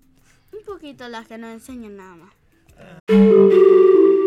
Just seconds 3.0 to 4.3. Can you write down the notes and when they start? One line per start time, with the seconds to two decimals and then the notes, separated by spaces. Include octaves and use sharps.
3.09 G3 A4
3.31 G4
3.52 F#4 G4
3.73 F#4
3.94 E4